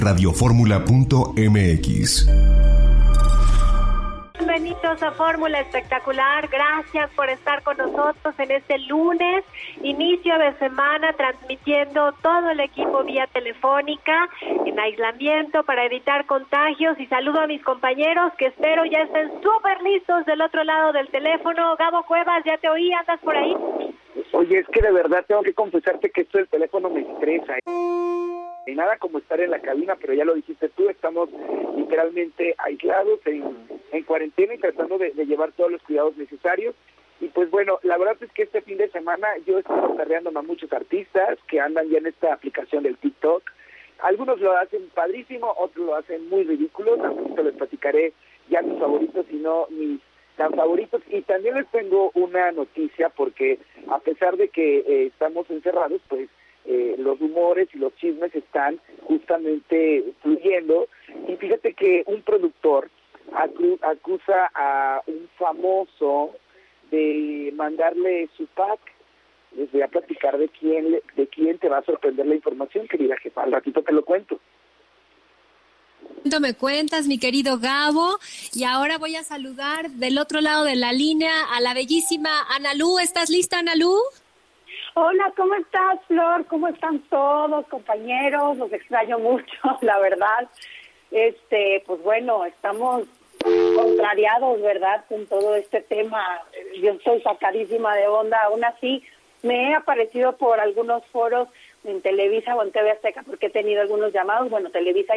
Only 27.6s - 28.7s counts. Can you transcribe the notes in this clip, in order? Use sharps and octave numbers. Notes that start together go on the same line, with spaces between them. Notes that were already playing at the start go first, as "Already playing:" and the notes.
F4